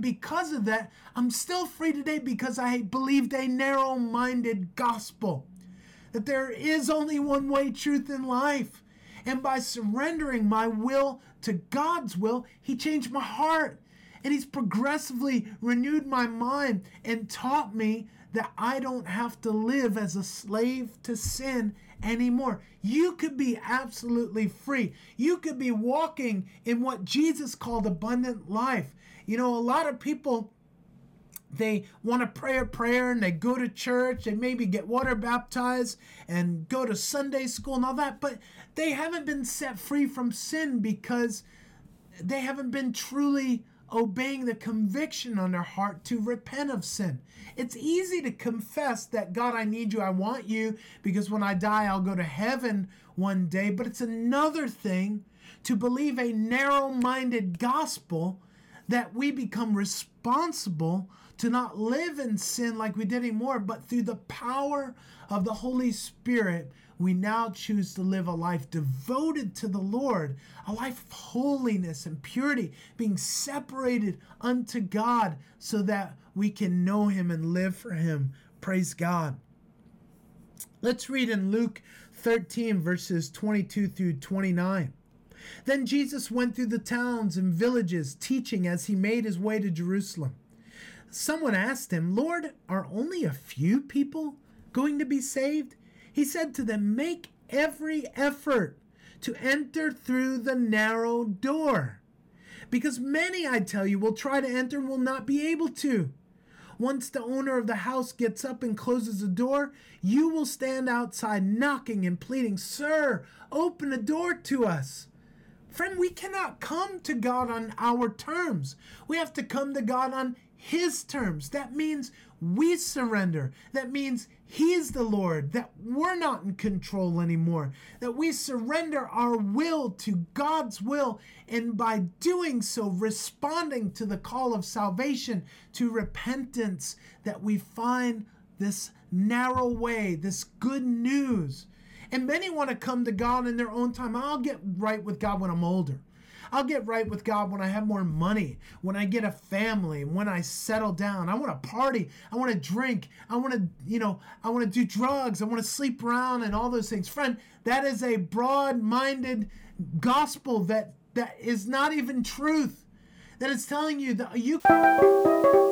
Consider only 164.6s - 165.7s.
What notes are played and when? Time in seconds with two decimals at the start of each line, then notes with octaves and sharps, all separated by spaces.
164.65 G5
164.70 E4 E5
164.83 G5
164.98 G4 C#5
165.25 E4 D#5
165.44 C#5
165.53 G4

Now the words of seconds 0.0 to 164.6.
because of that, I'm still free today because I believed a narrow minded gospel that there is only one way, truth, in life. And by surrendering my will to God's will, He changed my heart. And He's progressively renewed my mind and taught me that I don't have to live as a slave to sin anymore. You could be absolutely free. You could be walking in what Jesus called abundant life. You know, a lot of people they want to pray a prayer and they go to church, and maybe get water baptized and go to Sunday school and all that, but they haven't been set free from sin because they haven't been truly obeying the conviction on their heart to repent of sin. It's easy to confess that God, I need you, I want you, because when I die, I'll go to heaven one day. But it's another thing to believe a narrow minded gospel that we become responsible to not live in sin like we did anymore, but through the power of the Holy Spirit, we now choose to live a life devoted to the Lord, a life of holiness and purity, being separated unto God so that we can know Him and live for Him. Praise God. Let's read in Luke 13, verses 22 through 29. Then Jesus went through the towns and villages, teaching as he made his way to Jerusalem. Someone asked him, Lord, are only a few people going to be saved? He said to them, Make every effort to enter through the narrow door. Because many, I tell you, will try to enter and will not be able to. Once the owner of the house gets up and closes the door, you will stand outside knocking and pleading, Sir, open the door to us. Friend, we cannot come to God on our terms. We have to come to God on His terms. That means we surrender. That means He is the Lord, that we're not in control anymore, that we surrender our will to God's will, and by doing so, responding to the call of salvation, to repentance, that we find this narrow way, this good news and many want to come to God in their own time. I'll get right with God when I'm older. I'll get right with God when I have more money, when I get a family, when I settle down. I want to party. I want to drink. I want to, you know, I want to do drugs. I want to sleep around and all those things. Friend, that is a broad-minded gospel that that is not even truth. That is telling you that you